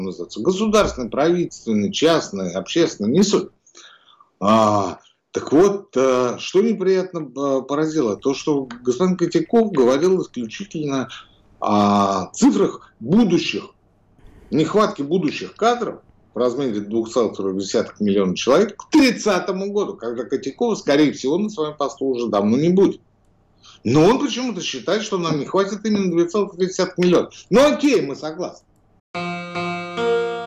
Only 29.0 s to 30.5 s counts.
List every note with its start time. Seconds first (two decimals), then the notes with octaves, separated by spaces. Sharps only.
29.15 F3
29.55 F3
29.97 A#3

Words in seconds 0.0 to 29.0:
называется, государственный, правительственный, частный, общественный, не суть. А, так вот, э, что неприятно поразило, то, что господин Котяков говорил исключительно о цифрах будущих нехватки будущих кадров в размере 2,4 миллиона человек к 30 году, когда Котякова, скорее всего, на своем посту уже давно не будет. Но он почему-то считает, что нам не хватит именно 2,3 миллиона. Ну окей, мы согласны.